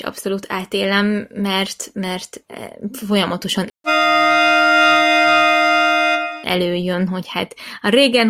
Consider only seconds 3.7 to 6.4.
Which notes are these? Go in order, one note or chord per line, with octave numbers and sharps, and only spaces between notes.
D#4 F5 D#6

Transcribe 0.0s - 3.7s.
abszolút átélem, mert, mert folyamatosan